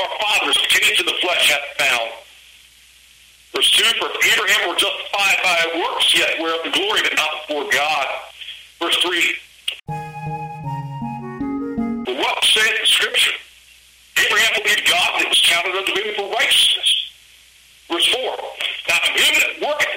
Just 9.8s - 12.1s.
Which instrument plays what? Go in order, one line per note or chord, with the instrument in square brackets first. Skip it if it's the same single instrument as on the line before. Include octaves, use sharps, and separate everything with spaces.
[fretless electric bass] D#3 [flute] G#5
[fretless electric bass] D#3
[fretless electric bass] C#3 [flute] A#5
[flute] A#5
[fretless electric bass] A#3 [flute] G#5
[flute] F#4
[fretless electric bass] C#4 [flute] G#4
[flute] A#4
[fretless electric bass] A#3 [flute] G#4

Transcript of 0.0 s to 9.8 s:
our fathers continued to the flesh hath found? 2, for Abraham were justified by works, yet whereof the glory but not before God. Verse 3,